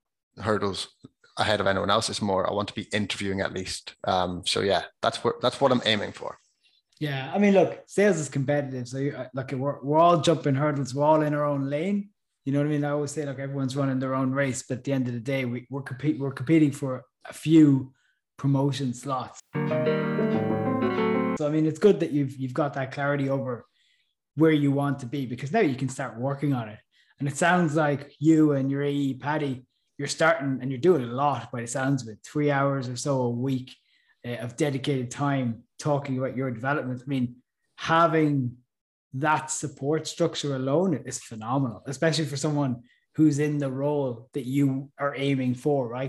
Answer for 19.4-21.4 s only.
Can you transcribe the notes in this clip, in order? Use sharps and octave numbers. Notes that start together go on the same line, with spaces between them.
D3 F#3 A#3
C3 D#3 D#5
D#3 G3 A#4
A#3
A3
A2
A2
C4
A3 F#4
G3
F#3 A3 A4
C4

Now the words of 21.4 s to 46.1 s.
So I mean, it's good that you've you've got that clarity over where you want to be because now you can start working on it. And it sounds like you and your AE Paddy, you're starting and you're doing a lot by the sounds of it, three hours or so a week uh, of dedicated time talking about your development. I mean, having that support structure alone is phenomenal, especially for someone who's in the role that you are aiming for, right?